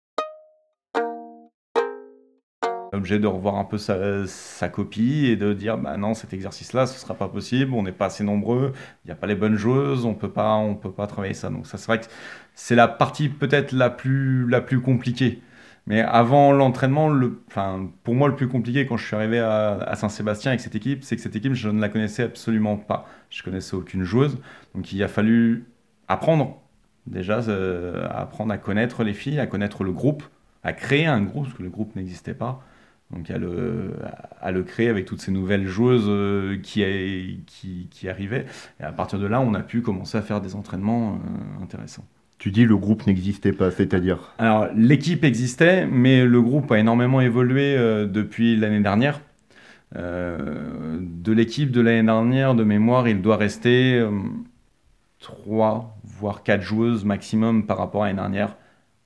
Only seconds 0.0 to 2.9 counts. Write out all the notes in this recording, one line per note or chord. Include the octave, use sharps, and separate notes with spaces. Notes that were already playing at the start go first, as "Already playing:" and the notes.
D#5
A#3 D#4 G5
C4 G#4 A#4
F#3 A#3